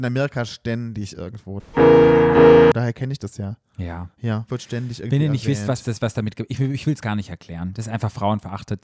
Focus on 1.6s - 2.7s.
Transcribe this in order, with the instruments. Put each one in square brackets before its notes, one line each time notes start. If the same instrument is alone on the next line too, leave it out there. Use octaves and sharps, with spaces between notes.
[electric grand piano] E2 C#3 E3 [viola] A#4
[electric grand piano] E2 C#3 E3 [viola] A#4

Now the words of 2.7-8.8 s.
Daher kenne ich das ja. ja. Ja, wird ständig irgendwie. Wenn ihr nicht wisst, erwähnt. was das, was damit gibt, ich, will- ich will es gar nicht erklären. Das ist einfach frauenverachtet.